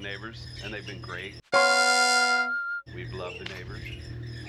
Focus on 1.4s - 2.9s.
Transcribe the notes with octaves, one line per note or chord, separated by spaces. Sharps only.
B3 C#5 F5 C6 F6